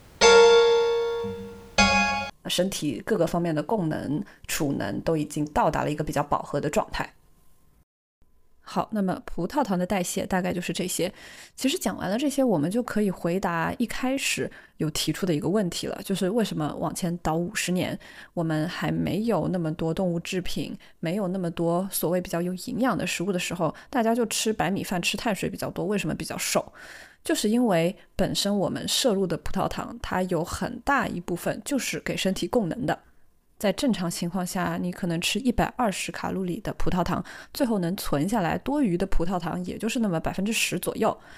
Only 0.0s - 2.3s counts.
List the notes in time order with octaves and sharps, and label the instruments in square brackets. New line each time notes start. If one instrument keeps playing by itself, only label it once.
[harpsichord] A#4 C#5 F5 A5
C#5 F5 G#5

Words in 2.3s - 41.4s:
身体各个方面的供能、储能都已经到达了一个比较饱和的状态。好，那么葡萄糖的代谢大概就是这些。其实讲完了这些，我们就可以回答一开始有提出的一个问题了，就是为什么往前倒五十年，我们还没有那么多动物制品，没有那么多所谓比较有营养的食物的时候，大家就吃白米饭、吃碳水比较多，为什么比较瘦？就是因为本身我们摄入的葡萄糖，它有很大一部分就是给身体供能的。在正常情况下，你可能吃一百二十卡路里的葡萄糖，最后能存下来多余的葡萄糖，也就是那么百分之十左右。